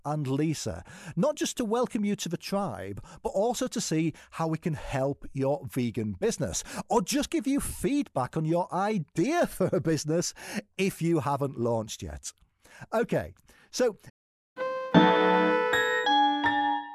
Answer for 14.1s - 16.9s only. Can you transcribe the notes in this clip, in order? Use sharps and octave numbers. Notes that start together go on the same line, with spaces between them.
C5
F#3 A3 D#4 A4 B4 A5
G#6 A#6
D4 G#5
A#5 A6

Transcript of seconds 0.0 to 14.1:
and Lisa, not just to welcome you to the tribe, but also to see how we can help your vegan business or just give you feedback on your idea for a business if you haven't launched yet. Okay, so